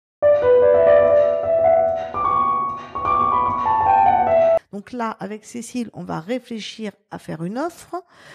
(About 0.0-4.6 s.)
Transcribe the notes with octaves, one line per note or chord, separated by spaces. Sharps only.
D5
B4
D5
E5
D5
E5
D5
E5
E5
F#5
D6
C#6
C#6
D6
C#6
B5
C#6
A5
A5
G5
F#5
E5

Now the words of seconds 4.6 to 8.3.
Donc là, avec Cécile, on va réfléchir à faire une offre.